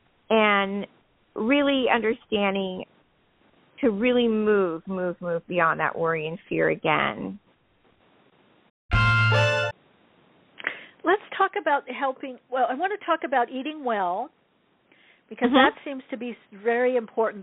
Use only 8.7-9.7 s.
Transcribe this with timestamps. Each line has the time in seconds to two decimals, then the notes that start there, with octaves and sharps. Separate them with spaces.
8.93 A2 C5 F5
9.32 A4 C5 D5 A5 F#6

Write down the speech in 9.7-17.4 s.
Let's talk about helping. Well, I want to talk about eating well because Mhm. that seems to be very important.